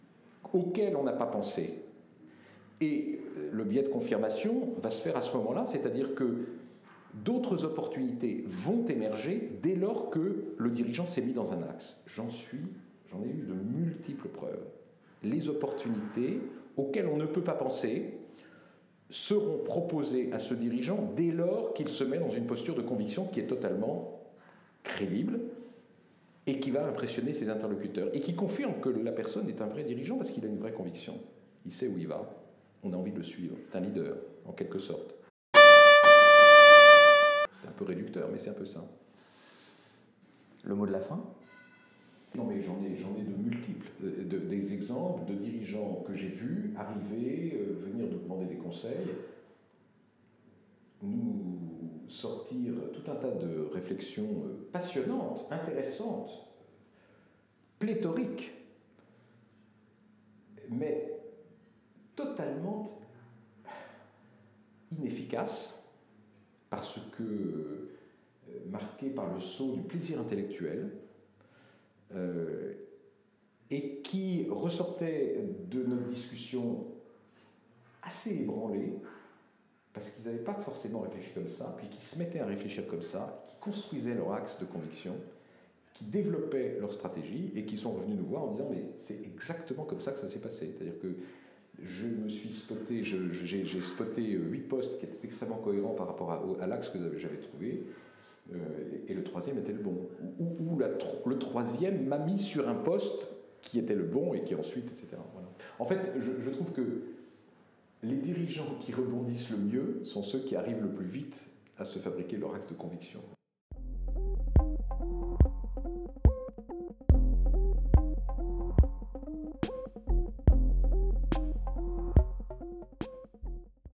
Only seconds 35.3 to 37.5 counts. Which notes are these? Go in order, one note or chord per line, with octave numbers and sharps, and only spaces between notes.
D5
D5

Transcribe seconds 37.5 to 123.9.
C'est un peu réducteur, mais c'est un peu ça. Le mot de la fin non, mais j'en ai, de multiples, des exemples de dirigeants que j'ai vus arriver, euh, venir nous demander des conseils. Nous sortir tout un tas de réflexions euh, passionnantes, intéressantes, pléthoriques, mais totalement inefficaces parce que euh, marquées par le saut du plaisir intellectuel euh, et qui ressortaient de notre discussion assez ébranlés parce qu'ils n'avaient pas forcément réfléchi comme ça, puis qui se mettaient à réfléchir comme ça, qui construisaient leur axe de conviction, qui développaient leur stratégie et qui sont revenus nous voir en disant mais c'est exactement comme ça que ça s'est passé. C'est-à-dire que je me suis spoté, j'ai spoté huit postes qui étaient extrêmement cohérents par rapport à, l'axe que j'avais trouvé, euh, et le troisième était le bon. Ou, le troisième m'a mis sur un poste qui était le bon et qui ensuite, etc. En fait, je trouve que les dirigeants qui rebondissent le mieux sont ceux qui arrivent le plus vite à se fabriquer leur axe de conviction.